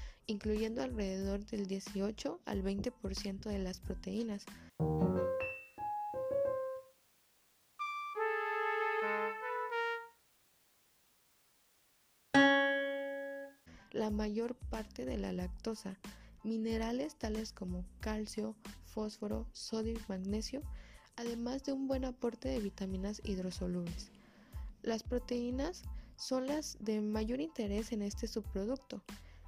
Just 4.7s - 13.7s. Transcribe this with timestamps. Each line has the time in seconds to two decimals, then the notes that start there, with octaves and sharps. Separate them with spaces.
4.80 D#2
5.01 F#2
5.16 C5
5.40 E7
5.78 G#5
6.14 C5
6.31 C#5
6.45 C5
7.80 D6
8.15 G#4 A4
9.02 G#3
9.42 B4
9.71 A#4
12.34 C#4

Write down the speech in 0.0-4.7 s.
incluyendo alrededor del 18 al 20% de las proteínas,